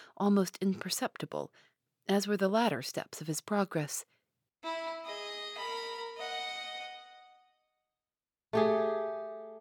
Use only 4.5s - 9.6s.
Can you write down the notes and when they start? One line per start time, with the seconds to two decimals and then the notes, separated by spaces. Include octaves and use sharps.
4.63 E4
5.05 G#4 D#5
5.57 A#4 B5
6.17 D#5 F#5
8.53 A3 G4 G#4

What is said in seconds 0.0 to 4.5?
almost imperceptible, as were the latter steps of his progress,